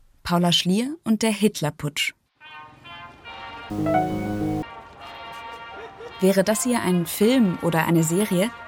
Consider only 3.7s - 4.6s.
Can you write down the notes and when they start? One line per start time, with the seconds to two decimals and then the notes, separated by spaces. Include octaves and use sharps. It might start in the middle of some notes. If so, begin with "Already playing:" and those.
Already playing: G#2
3.78 D#3
3.86 E5
3.94 F#3 F#5
4.10 G#2
4.25 G#2
4.41 D#3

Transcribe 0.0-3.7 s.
Paula Schlier und der Hitlerputsch.